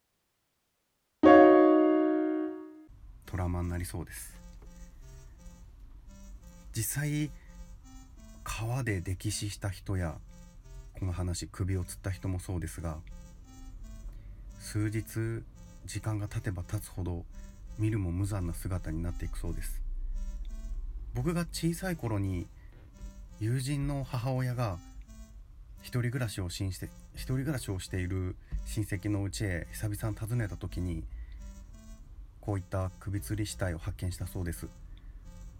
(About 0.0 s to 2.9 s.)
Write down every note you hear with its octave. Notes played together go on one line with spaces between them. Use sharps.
D#4 F#4 C#5 F5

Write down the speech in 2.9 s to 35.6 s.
トラウマになりそうです。実際川で溺死した人やこの話首を吊った人もそうですが数日時間が経てば経つほど見るも無残な姿になっていくそうです。僕が小さい頃に友人の母親が一人暮らしをしして一人暮らしをしている親戚の家へ久々に訪ねた時にこういった首吊り死体を発見したそうです。